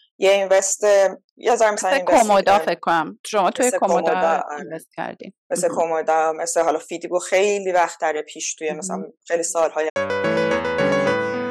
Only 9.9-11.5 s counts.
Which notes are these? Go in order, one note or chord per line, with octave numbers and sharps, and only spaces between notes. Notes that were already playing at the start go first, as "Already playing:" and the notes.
G2 C#5
B4
E3 A3 C#5
B4
E2 C#5
B4
D3 G3 C#4 C#5
C#5
A2 B4
B3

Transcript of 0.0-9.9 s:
یه اینوست یه ذره مثلا کومودا فکر کنم. شما توی کومودا آره. اینوست کردین مثل کومودا مثل حالا فیدیگو خیلی وقت در پیش توی مثلا خیلی سالهای